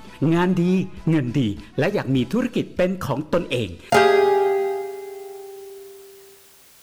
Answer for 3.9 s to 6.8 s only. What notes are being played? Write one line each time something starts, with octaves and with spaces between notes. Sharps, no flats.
G4 G#4 F5